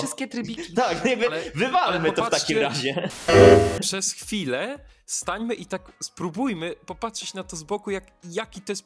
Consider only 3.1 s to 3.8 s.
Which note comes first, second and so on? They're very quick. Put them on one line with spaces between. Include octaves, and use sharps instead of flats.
E3 G2 E2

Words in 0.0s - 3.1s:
wszystkie trybiki. Tak, jakby Ale- wywalmy Ale to w takim razie.